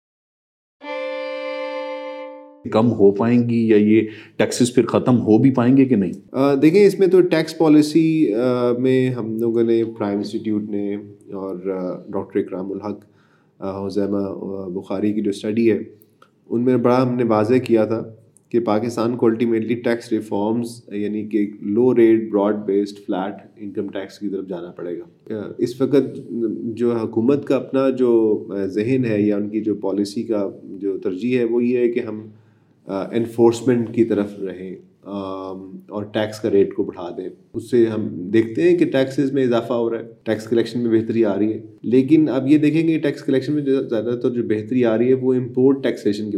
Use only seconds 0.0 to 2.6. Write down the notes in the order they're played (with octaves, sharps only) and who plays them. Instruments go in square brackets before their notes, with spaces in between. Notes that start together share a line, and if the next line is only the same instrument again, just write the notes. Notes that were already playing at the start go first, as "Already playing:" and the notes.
[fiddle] D4 C5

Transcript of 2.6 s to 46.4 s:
کم ہو پائیں گی یا یہ ٹیکسیز پھر ختم ہو بھی پائیں گے کہ نہیں؟ دیکھیں، اس میں تو ٹیکس پالیسی میں ہم لوگوں نے، پرائم انسٹیٹیوٹ نے اور ڈاکٹر اکرام الحق حزیمہ بخاری کی جو اسٹڈی ہے، ان میں بڑا ہم نے واضح کیا تھا۔ کہ پاکستان کو الٹیمیٹلی ٹیکس ریفارمز یعنی کہ low rate broad based flat income tax کی طرف جانا پڑے گا۔ اس وقت جو حکومت کا اپنا جو ذہن ہے یا ان کی جو پالیسی کا جو ترجیح ہے وہ یہ ہے کہ ہم انفورسمنٹ کی طرف رہیں۔ اور ٹیکس کا ریٹ کو بڑھا دیں۔ اس سے ہم دیکھتے ہیں کہ ٹیکسز میں اضافہ ہو رہا ہے۔ ٹیکس کلیکشن میں بہتری آ رہی ہے۔ لیکن اب یہ دیکھیں گے ٹیکس کلیکشن میں زیادہ تر جو بہتری آ رہی ہے وہ امپورٹ ٹیکسیشن کی